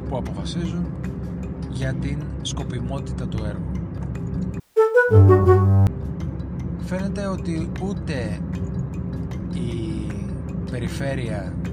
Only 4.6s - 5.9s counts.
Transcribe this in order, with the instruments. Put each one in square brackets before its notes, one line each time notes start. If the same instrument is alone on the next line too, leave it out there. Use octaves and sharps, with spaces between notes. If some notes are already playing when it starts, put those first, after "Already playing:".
[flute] A4
B4
[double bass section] G2 [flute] A4
[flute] F#4
[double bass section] G2 [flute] F#4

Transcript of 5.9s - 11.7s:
Φαίνεται ότι ούτε η περιφέρεια